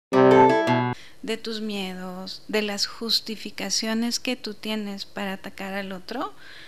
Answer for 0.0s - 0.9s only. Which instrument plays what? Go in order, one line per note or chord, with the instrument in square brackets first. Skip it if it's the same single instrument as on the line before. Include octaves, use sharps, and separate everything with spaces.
[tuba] C3 [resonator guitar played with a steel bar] G3
[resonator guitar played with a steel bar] A4
E4
B2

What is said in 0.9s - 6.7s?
de tus miedos, de las justificaciones que tú tienes para atacar al otro,